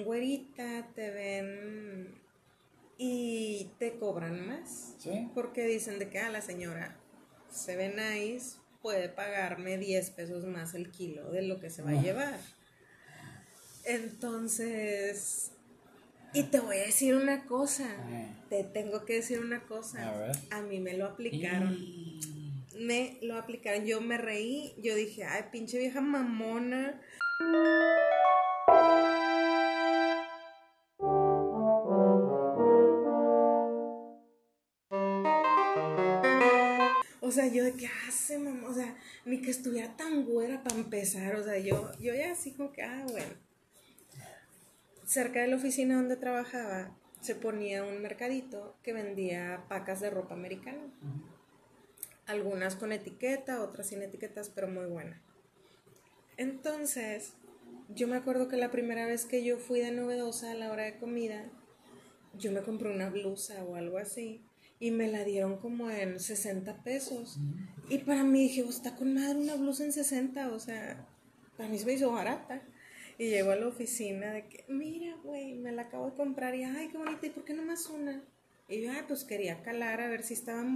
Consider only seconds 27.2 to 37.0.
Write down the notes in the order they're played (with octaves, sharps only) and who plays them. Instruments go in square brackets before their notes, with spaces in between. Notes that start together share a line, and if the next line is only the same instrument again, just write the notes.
[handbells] F6
E4
D#5
A6
E5
D5
F#5
C#6
[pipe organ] E4 G5 [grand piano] E5 B5
[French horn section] D2 D3 G4
A3
F#3 G3 B4
C#3
G2 A#3 E4 A#4
A#3 D4
[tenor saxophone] G3
D#4
C5
G4
D#3
F#3
C4
B3
C5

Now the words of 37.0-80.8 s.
O sea, yo de que hace, mamá, o sea, ni que estuviera tan güera para empezar. O sea, yo, yo ya así como que, ah, bueno. Cerca de la oficina donde trabajaba, se ponía un mercadito que vendía pacas de ropa americana. Algunas con etiqueta, otras sin etiquetas, pero muy buena. Entonces, yo me acuerdo que la primera vez que yo fui de novedosa a la hora de comida, yo me compré una blusa o algo así y me la dieron como en 60 pesos. Y para mí dije, pues está con madre una blusa en 60, o sea, para mí se me hizo barata. Y llego a la oficina de que, mira, güey, me la acabo de comprar y, ay, qué bonita, ¿y por qué no más una? Y yo, ay, pues quería calar a ver si estaban